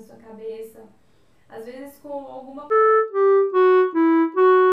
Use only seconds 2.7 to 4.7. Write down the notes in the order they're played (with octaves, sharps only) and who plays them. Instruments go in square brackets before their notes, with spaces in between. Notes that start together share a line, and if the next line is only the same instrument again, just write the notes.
[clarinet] A4
G4
F#4
E4
F#4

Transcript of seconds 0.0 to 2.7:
sua cabeça, às vezes com alguma